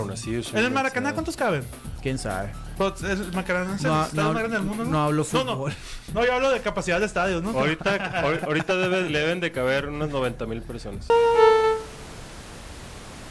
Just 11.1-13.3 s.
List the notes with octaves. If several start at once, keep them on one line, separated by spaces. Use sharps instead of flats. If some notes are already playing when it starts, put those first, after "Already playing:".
Already playing: A#4
A4